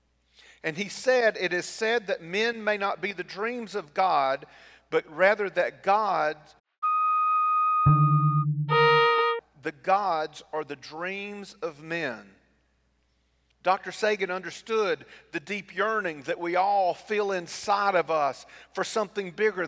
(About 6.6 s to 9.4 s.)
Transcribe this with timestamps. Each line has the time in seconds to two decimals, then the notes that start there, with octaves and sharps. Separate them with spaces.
6.83 D#6
7.86 D3 D#3
8.71 A#4 D#6